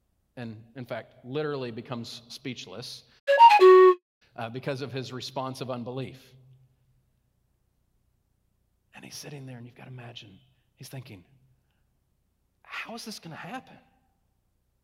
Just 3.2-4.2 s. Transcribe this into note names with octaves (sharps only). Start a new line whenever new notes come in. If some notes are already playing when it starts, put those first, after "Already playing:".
C#5
A#5
G#5
F#4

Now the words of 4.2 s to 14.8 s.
uh, because of his response of unbelief. And he's sitting there, and you've got to imagine, he's thinking, how is this going to happen?